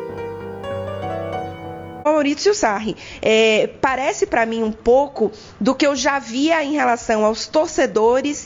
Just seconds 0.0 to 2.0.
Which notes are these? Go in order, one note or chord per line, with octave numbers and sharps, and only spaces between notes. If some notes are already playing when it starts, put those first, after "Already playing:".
Already playing: E3 G3 G4 A#4 B4
G1
A#4
G3 A#4
C#5
G2
D5
E3 F#5
E5
F#1 F#5
E3